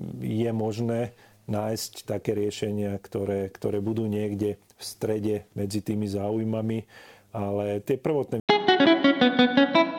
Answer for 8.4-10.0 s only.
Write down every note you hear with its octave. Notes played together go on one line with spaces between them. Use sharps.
G#4
F#4
C#4
E4
C#4
B3
B3
C#4
E4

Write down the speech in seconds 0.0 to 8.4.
je možné nájsť také riešenia, ktoré, ktoré budú niekde v strede medzi tými záujmami ale tie prvotné